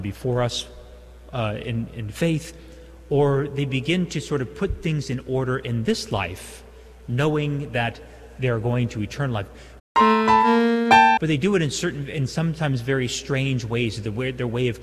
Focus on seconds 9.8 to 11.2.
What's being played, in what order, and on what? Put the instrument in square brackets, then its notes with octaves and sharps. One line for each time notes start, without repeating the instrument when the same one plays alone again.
[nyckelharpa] A3 [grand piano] A#5 C6
[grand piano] A5 B5
[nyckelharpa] A#3
[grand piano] G5 A5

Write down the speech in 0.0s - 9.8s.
before us uh, in, in faith, or they begin to sort of put things in order in this life, knowing that they are going to eternal life.